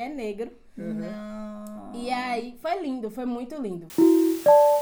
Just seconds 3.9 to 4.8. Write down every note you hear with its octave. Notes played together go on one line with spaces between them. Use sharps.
E4 F#4
D5 A5